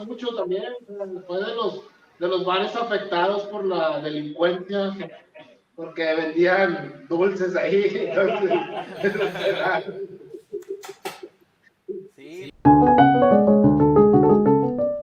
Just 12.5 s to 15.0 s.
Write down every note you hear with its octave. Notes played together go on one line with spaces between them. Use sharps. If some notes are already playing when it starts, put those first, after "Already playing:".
D2 G#5
B3
G#5
C#3 F#5
B3
C#5
G#3 D5
G#3 C#5
D2
D2 A4
G#3 G#4
D2 F#4
A4
G#3 G#4
C#3 A4
B3
D5